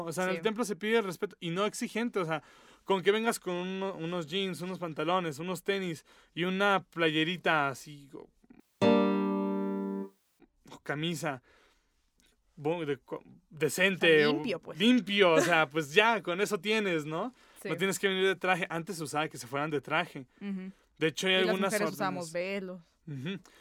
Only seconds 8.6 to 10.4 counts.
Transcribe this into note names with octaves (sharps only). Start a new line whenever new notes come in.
G3 A#3 D4